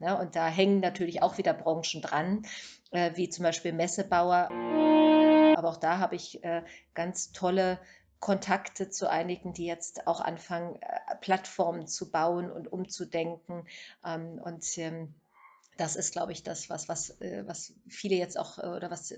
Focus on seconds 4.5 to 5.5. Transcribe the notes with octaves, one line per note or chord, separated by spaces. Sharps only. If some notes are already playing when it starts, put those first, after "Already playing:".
Already playing: A#2 F3
D#4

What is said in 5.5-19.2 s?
Aber auch da habe ich äh, ganz tolle Kontakte zu einigen, die jetzt auch anfangen, Plattformen zu bauen und umzudenken. Ähm, und ähm, das ist, glaube ich, das, was, was, äh, was viele jetzt auch äh, oder was,